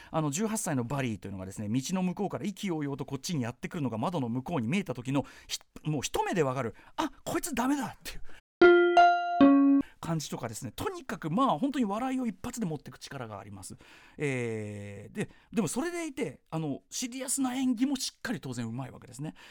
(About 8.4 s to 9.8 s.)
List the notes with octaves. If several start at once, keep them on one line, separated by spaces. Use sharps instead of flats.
F4
F5
C#4